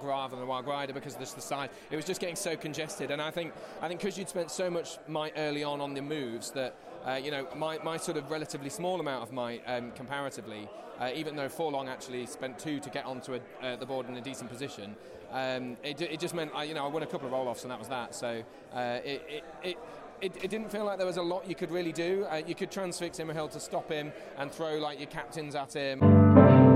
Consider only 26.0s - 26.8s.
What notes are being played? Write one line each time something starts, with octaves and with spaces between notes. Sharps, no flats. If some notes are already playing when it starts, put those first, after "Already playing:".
Already playing: G2 D3 A3 D4
C3 G3 C4 A4 D5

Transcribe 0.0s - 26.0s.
rather than a warg rider because of this, the size. It was just getting so congested, and I think I think because you'd spent so much might early on on the moves that uh, you know my, my sort of relatively small amount of might um, comparatively, uh, even though Forlong actually spent two to get onto a, uh, the board in a decent position, um, it, it just meant I, you know I won a couple of roll offs and that was that. So uh, it, it, it it, it didn't feel like there was a lot you could really do. Uh, you could transfix Imrahil to stop him and throw like your captains at him,